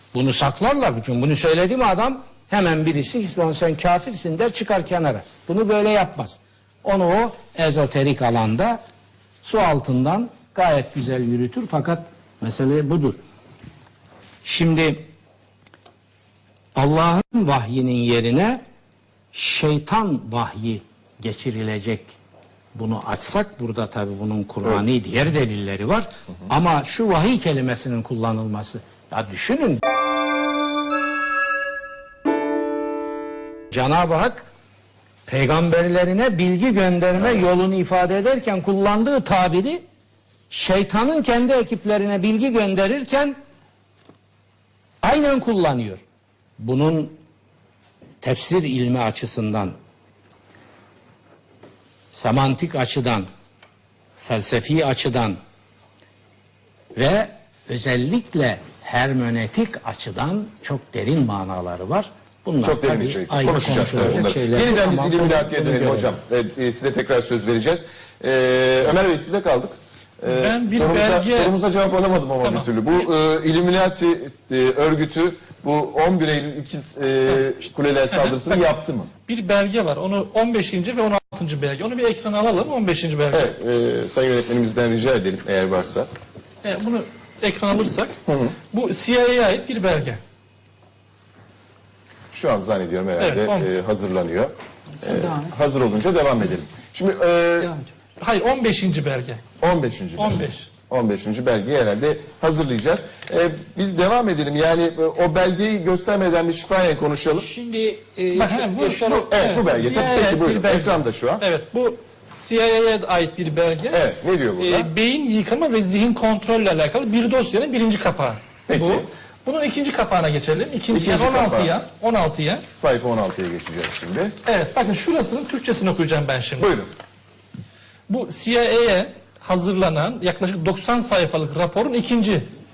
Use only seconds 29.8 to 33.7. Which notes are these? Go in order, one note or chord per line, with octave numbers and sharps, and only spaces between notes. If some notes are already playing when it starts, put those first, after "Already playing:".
D4 C5 E5 G5 D6
C#5 E6
D4 E4 A4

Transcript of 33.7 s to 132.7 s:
Cenab-ı Hak peygamberlerine bilgi gönderme yolunu ifade ederken kullandığı tabiri şeytanın kendi ekiplerine bilgi gönderirken aynen kullanıyor. Bunun tefsir ilmi açısından semantik açıdan felsefi açıdan ve özellikle hermeneutik açıdan çok derin manaları var. Bunlar Çok derin içerik. ayrı Konuşacağız tabii bunları. Yeniden biz İlluminati'ye dönelim hocam. Evet, e, size tekrar söz vereceğiz. Ee, Ömer Bey size kaldık. Ee, Ben bir sorumuza, belge- sorumuza cevap alamadım ama Tamam. bir türlü. Bu e, Illuminati e, örgütü bu 11 Eylül ikiz e, kuleler saldırısını yaptı mı? Bir belge var. Onu 15. ve 16. belge. Onu bir ekrana alalım. 15. belge. Evet, e, sayın yönetmenimizden rica edelim eğer varsa. Evet, bunu ekran alırsak. Bu CIA'ya ait bir belge. Şu an zannediyorum herhalde Evet, on- e, hazırlanıyor. Sen devam et. Hazır olunca devam edelim. Şimdi e, Devam et. Hayır 15. belge. 15. belge. 15. 15. belgeyi herhalde hazırlayacağız. E, biz devam edelim. Yani e, o belgeyi göstermeden bir şifayla konuşalım. Şimdi e, Bak, ha, bu- Yaşar- bu- Evet, bu belge. Tabii, CIA peki buyurun. bir belge. Ekranda şu an. Evet bu CIA'ya ait bir belge. Evet, ne diyor burada? Ee, beyin yıkama ve zihin kontrolle alakalı bir dosyanın birinci kapağı. Peki. Bu. Bunun ikinci kapağına geçelim. İkinci, İkinci yani 16'ya. kapağı. 16'ya. Sayfa 16'ya geçeceğiz şimdi. Evet bakın şurasının Türkçesini okuyacağım ben şimdi. Buyurun. Bu CIA'ye hazırlanan yaklaşık 90 sayfalık raporun ikinci